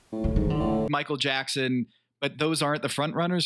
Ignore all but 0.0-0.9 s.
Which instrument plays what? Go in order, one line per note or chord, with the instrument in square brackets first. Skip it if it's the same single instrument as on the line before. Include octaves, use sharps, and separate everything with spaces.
[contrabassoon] A2
[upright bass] D3
[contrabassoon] G#2 [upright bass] D#3
[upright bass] D3
[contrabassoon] A2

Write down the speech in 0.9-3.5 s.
Michael Jackson but those aren't the front runners.